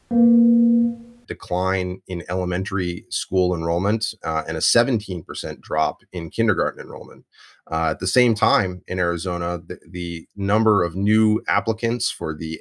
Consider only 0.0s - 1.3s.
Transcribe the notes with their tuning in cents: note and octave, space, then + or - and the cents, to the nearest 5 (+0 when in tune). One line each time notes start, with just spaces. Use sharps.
A#3 +0 B4 +0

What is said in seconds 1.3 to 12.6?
decline in elementary school enrollment uh, and a 17% drop in kindergarten enrollment. Uh, at the same time, in Arizona, the, the, number of new applicants for the